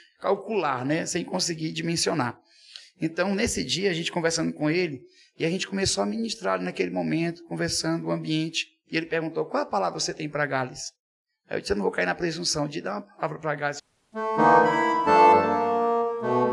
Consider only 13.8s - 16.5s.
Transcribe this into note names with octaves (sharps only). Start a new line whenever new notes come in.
A3
D3 E3 A3 A#3 D#4
E4 B5
G2 F3 A3 D4 A4 A5
A#3
B2 A3